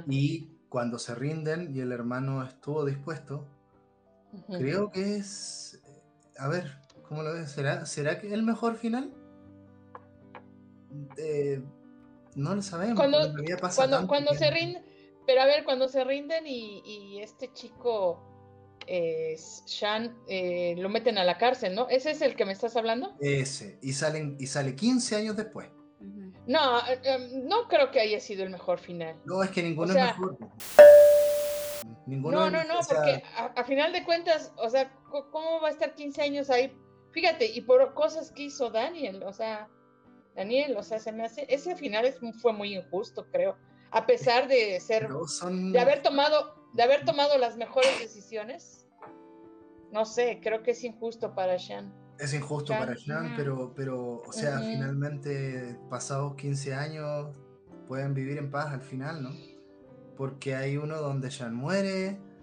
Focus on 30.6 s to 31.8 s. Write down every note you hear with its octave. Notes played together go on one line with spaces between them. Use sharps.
D5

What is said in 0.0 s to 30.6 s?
Y cuando se rinden y el hermano estuvo dispuesto, creo que es. A ver, ¿cómo lo ves? ¿Será, ¿será que el mejor final? Eh, no lo sabemos. Cuando, cuando, cuando se rinden pero a ver, cuando se rinden y, este chico, eh, Shan, eh, lo meten a la cárcel, ¿no? ¿Ese es el que me estás hablando? Ese, y, salen, y sale 15 años después. No, eh, em, no creo que haya sido el mejor final. No, es que ninguno es mejor.